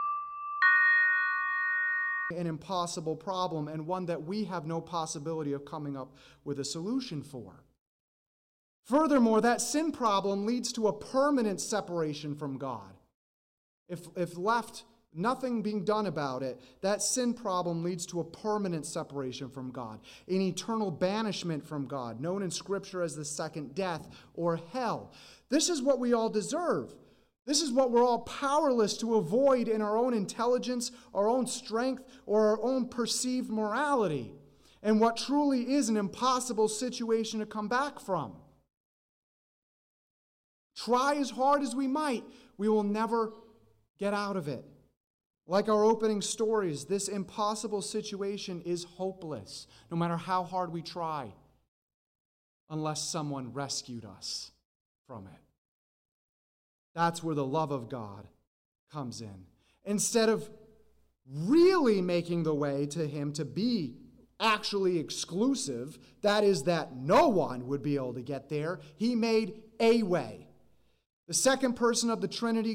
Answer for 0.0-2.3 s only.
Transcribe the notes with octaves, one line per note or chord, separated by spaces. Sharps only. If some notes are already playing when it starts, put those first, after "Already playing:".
Already playing: D6
C#6 F#6 A#6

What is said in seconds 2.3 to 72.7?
and impossible problem, and one that we have no possibility of coming up with a solution for. Furthermore, that sin problem leads to a permanent separation from God. If, if left nothing being done about it, that sin problem leads to a permanent separation from God, an eternal banishment from God, known in Scripture as the second death or hell. This is what we all deserve. This is what we're all powerless to avoid in our own intelligence, our own strength, or our own perceived morality, and what truly is an impossible situation to come back from. Try as hard as we might, we will never get out of it. Like our opening stories, this impossible situation is hopeless, no matter how hard we try, unless someone rescued us from it. That's where the love of God comes in. Instead of really making the way to Him to be actually exclusive, that is, that no one would be able to get there, He made a way the second person of the Trinity,